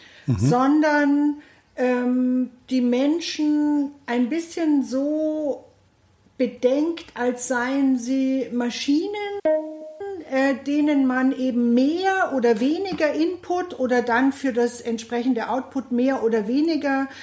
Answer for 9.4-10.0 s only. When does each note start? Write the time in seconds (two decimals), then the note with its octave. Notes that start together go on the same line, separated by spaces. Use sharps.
9.45 D#4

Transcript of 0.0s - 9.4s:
mhm. sondern ähm, die Menschen ein bisschen so bedenkt, als seien sie Maschinen,